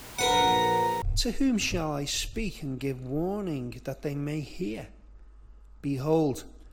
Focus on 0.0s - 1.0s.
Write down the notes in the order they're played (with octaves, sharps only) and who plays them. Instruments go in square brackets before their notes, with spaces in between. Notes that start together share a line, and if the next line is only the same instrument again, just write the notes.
[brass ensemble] A#1 A#5 [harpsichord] A#4 B4 F#5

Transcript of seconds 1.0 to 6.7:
To whom shall I speak and give warning that they may hear? Behold,